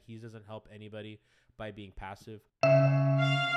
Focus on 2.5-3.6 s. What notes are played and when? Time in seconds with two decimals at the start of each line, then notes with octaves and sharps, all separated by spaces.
2.63 C#3 E5
3.20 F5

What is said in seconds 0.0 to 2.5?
he doesn't help anybody by being passive.